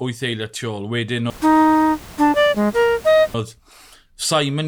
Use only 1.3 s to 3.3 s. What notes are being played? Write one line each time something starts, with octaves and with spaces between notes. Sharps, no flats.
D#4
D4
D5
G#3
A#4
D#5